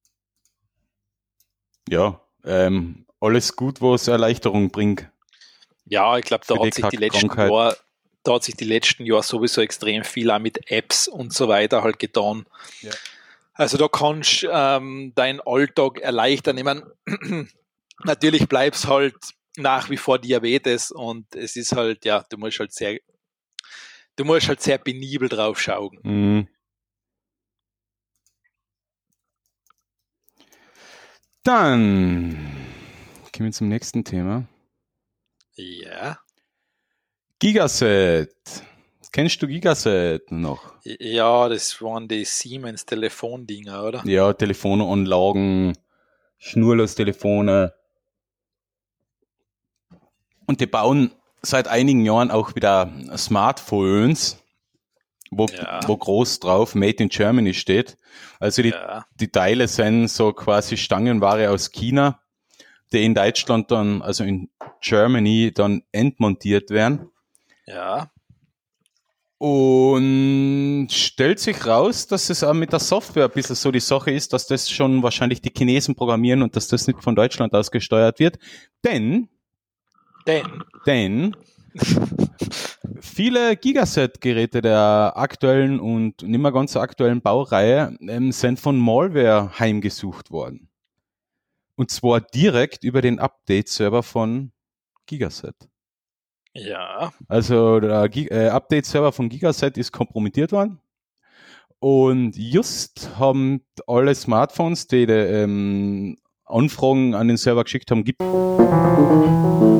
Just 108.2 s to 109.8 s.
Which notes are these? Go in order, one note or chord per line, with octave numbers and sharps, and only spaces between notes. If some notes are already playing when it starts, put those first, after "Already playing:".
Already playing: F#3
F#3
A#2 F3
E3
F3
D3 E3
D#3 E3
E3
F#3
A2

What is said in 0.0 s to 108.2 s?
Ja, ähm, alles gut, was Erleichterung bringt. Ja, ich glaube, da hat sich die letzten Jahre, da hat sich die letzten Jahre sowieso extrem viel auch mit Apps und so weiter halt getan. Ja. Also da kannst ähm, deinen Alltag erleichtern. Ich meine, natürlich bleibst halt nach wie vor Diabetes und es ist halt, ja, du musst halt sehr, du musst halt sehr penibel drauf schauen. Mhm. Dann gehen wir zum nächsten Thema. Ja. Gigaset. Kennst du Gigaset noch? Ja, das waren die Siemens Telefondinger, oder? Ja, Telefonanlagen, Schnurlos-Telefone. Und die bauen seit einigen Jahren auch wieder Smartphones, wo, ja. wo groß drauf Made in Germany steht. Also die, ja. die Teile sind so quasi Stangenware aus China, die in Deutschland dann, also in Germany dann entmontiert werden. Ja. Und stellt sich raus, dass es auch mit der Software ein bisschen so die Sache ist, dass das schon wahrscheinlich die Chinesen programmieren und dass das nicht von Deutschland aus gesteuert wird. Denn, denn, denn viele Gigaset-Geräte der aktuellen und nicht mehr ganz so aktuellen Baureihe ähm, sind von Malware heimgesucht worden. Und zwar direkt über den Update-Server von Gigaset. Ja. Also der äh, Update-Server von Gigaset ist kompromittiert worden. Und just haben alle Smartphones, die, die ähm, Anfragen an den Server geschickt haben, gibt